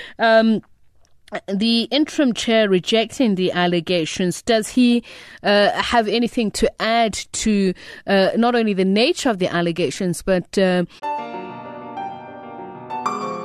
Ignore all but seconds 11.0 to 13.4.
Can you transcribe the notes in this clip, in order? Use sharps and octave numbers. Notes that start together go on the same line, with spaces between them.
D4 A5
A#3
F#3
B2
D4
A#3
F#3 G5
B2
D4
A#3
F#3
B2
B3 A5
G#3 D6
F3 C#6